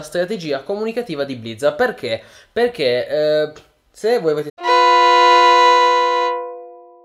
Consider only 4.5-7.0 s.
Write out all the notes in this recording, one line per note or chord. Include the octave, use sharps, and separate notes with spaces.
F4 B4